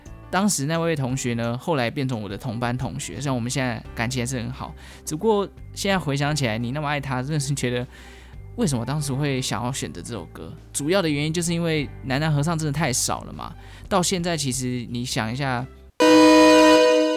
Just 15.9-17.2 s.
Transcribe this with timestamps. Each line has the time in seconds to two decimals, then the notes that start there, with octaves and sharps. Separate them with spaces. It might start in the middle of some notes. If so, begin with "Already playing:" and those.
16.00 D#4 B4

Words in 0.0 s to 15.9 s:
当时那位同学呢，后来变成我的同班同学，像我们现在感情还是很好。只不过现在回想起来，你那么爱他，真的是觉得为什么当时会想要选择这首歌？主要的原因就是因为男男合唱真的太少了嘛。到现在其实你想一下，